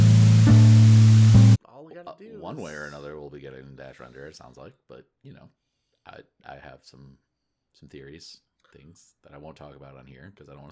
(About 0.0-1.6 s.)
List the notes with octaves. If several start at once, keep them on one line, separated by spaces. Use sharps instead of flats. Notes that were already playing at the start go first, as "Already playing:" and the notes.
Already playing: A2 E3 G3
A2 A3 D4
A2 G3 C4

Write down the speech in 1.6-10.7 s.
all we uh, gotta do. one is- way or another, we'll be getting Dash Rendar. It sounds like, but you know, I I have some some theories, things that I won't talk about on here because I don't want